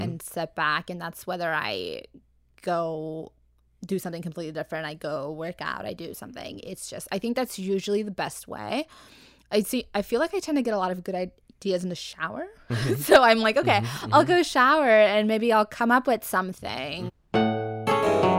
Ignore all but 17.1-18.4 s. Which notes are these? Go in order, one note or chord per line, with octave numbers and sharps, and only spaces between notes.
A2 F#5
C#4 G#4 A4 C#5
G2 E3 G#3
F#3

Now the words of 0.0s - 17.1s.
and step back, and that's whether I go do something completely different. I go work out. I do something. It's just I think that's usually the best way. I see. I feel like I tend to get a lot of good ideas in the shower, so I'm like, okay, Mhm, I'll mhm. go shower and maybe I'll come up with something.